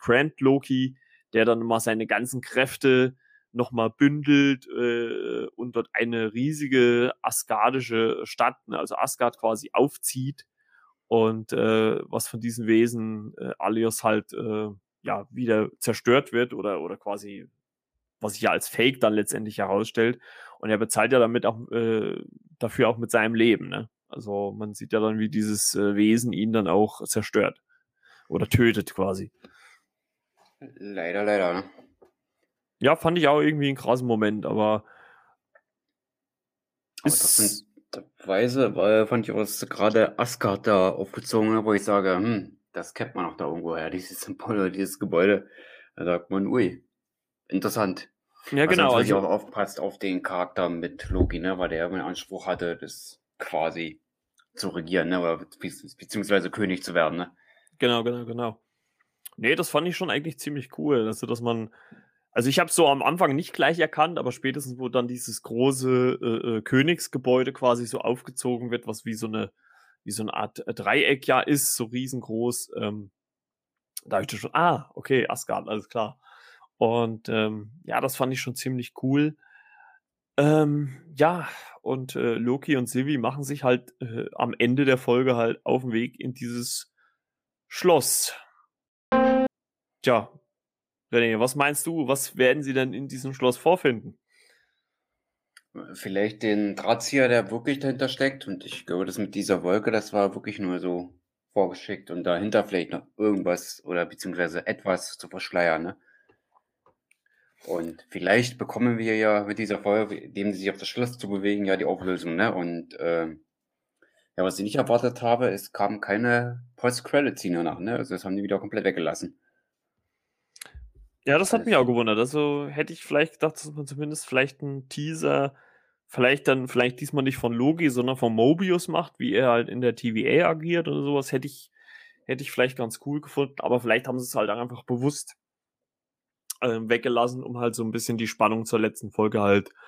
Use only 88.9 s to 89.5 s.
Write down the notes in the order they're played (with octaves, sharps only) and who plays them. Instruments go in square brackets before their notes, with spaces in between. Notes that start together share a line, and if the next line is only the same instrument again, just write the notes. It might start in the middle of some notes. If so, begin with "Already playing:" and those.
[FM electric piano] A#3 [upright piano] C4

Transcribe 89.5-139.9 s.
Tja, René, was meinst du? Was werden sie denn in diesem Schloss vorfinden? Vielleicht den Drahtzieher, der wirklich dahinter steckt. Und ich glaube, das mit dieser Wolke, das war wirklich nur so vorgeschickt und dahinter vielleicht noch irgendwas oder beziehungsweise etwas zu verschleiern. Ne? Und vielleicht bekommen wir ja mit dieser Folge, indem sie sich auf das Schloss zu bewegen, ja die Auflösung, ne? Und äh, ja, was ich nicht erwartet habe, es kam keine Post-Credit-Scene nach, ne? Also das haben die wieder komplett weggelassen. Ja, das hat also, mich auch gewundert. Also hätte ich vielleicht gedacht, dass man zumindest vielleicht einen Teaser, vielleicht dann, vielleicht diesmal nicht von Logi, sondern von Mobius macht, wie er halt in der TVA agiert oder sowas, hätte ich, hätte ich vielleicht ganz cool gefunden, aber vielleicht haben sie es halt einfach bewusst äh, weggelassen, um halt so ein bisschen die Spannung zur letzten Folge halt